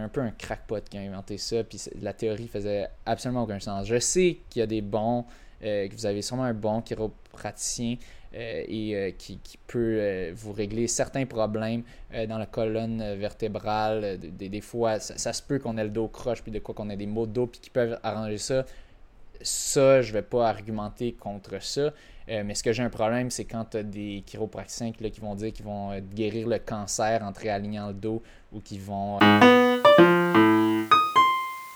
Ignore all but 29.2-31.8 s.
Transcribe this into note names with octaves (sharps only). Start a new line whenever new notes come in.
G#2
B3
D5
F3
A2
D#6
C6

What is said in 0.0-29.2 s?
un, peu un crackpot qui a inventé ça, puis la théorie faisait absolument aucun sens. Je sais qu'il y a des bons, que vous avez sûrement un bon chiropraticien et qui, qui, peut vous régler certains problèmes dans la colonne vertébrale. Des, fois, ça, se peut qu'on ait le dos croche, puis de quoi qu'on ait des maux de dos, puis qui peuvent arranger ça ça, je vais pas argumenter contre ça. Euh, mais ce que j'ai un problème, c'est quand tu as des chiropracticiens qui vont dire qu'ils vont euh, guérir le cancer en réalignant le dos ou qui vont